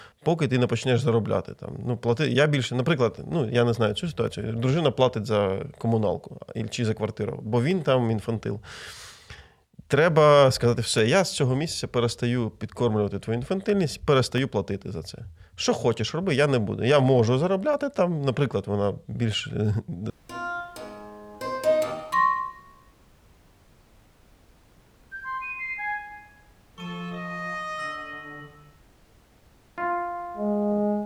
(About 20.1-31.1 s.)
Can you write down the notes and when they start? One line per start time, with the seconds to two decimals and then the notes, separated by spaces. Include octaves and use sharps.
20.29 F4
20.76 G#2
21.41 C5
21.63 D#4
21.82 D#2
22.12 C6 C#6 A#6
25.12 G6
25.24 C6
25.41 D#7
25.59 C7
25.78 G#5
26.78 F3 A4 C#6 D#7
27.12 D#5
27.78 D3 E6 A#6 F#7
29.78 F4
30.36 G#3